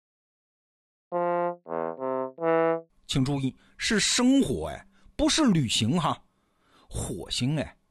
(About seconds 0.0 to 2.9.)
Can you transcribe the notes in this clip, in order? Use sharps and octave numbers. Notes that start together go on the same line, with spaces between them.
F3
E2
C3
E3